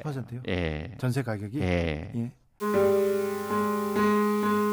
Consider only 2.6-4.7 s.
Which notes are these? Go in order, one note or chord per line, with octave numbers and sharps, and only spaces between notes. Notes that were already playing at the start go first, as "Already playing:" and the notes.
Already playing: G#3
G3
G#3
G#3
G#3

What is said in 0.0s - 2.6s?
70%요? 예. 전세 가격이? 예. 예.